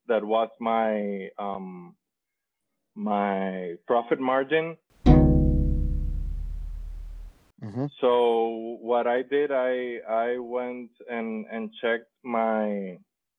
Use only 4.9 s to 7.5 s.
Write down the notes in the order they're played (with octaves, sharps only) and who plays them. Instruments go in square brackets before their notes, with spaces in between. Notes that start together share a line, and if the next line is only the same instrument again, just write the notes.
[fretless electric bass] D#1 C#2 D#3 B3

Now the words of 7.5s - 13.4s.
Mm-hmm. So what I did, I I went and and checked my